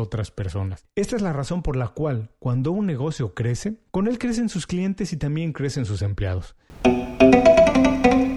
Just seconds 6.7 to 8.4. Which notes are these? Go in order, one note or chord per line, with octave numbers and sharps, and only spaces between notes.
B2
C3
B3
E4
E4
D4
C4
D4
B3
C4